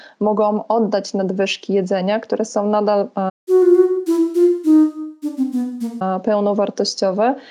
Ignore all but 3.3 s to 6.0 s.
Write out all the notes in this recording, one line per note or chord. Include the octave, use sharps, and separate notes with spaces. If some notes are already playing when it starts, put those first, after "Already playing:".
F#4
F4
F#4
E4
F4
D#4
D4
C4
B3
A#3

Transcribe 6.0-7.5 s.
pełnowartościowe